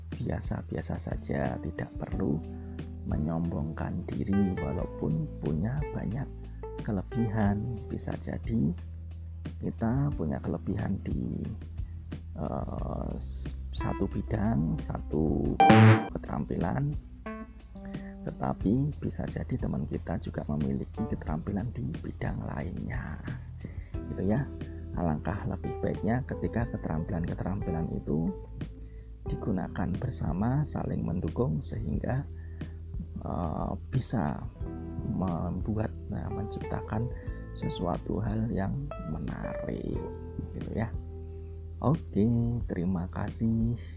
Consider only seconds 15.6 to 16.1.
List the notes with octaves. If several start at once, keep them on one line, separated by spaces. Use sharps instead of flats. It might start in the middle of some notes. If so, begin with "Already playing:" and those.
Already playing: G5
A2